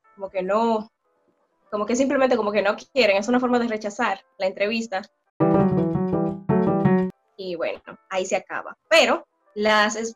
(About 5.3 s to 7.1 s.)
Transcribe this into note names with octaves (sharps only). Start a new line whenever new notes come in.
E3 G3
G3
F#3
F#3
E3
F#3
E3 G3
F#3 A3
E3 G3
F#3